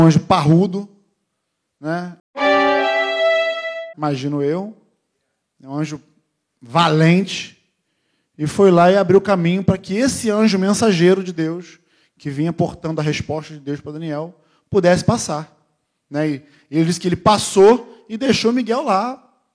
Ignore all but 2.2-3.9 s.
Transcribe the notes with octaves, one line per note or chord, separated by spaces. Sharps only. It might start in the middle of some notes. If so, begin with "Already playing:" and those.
C#4 G4 D5
E5